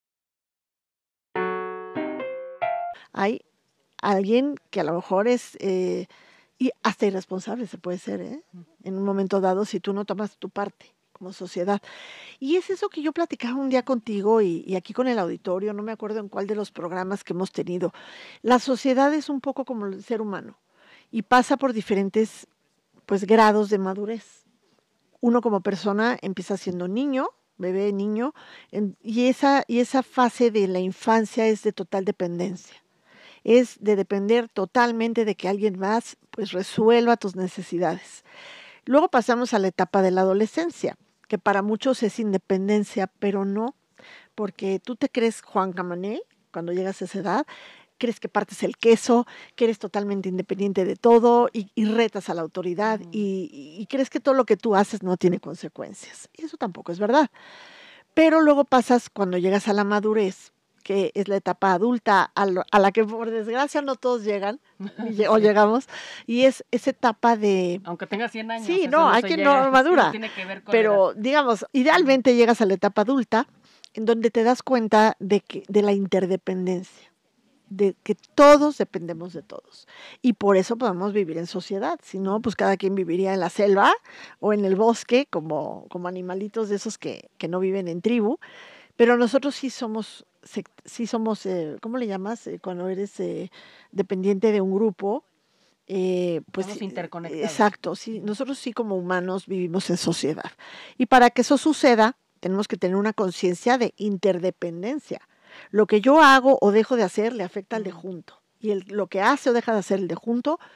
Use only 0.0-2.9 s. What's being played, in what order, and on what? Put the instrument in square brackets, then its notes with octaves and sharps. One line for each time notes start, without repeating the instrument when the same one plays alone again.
[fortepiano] F#3 [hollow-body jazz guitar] A4
[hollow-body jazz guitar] C3 D#4
C5
[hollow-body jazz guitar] E5 G5 A5 [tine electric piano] F5